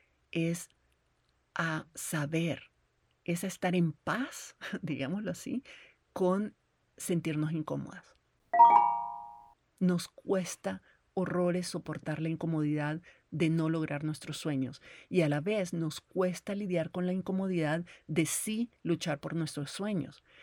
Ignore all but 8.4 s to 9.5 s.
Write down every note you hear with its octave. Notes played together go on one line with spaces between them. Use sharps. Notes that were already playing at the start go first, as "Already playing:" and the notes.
F5
A#5
D6
G#5
B5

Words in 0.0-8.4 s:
es a saber, es a estar en paz, digámoslo así, con sentirnos incómodas.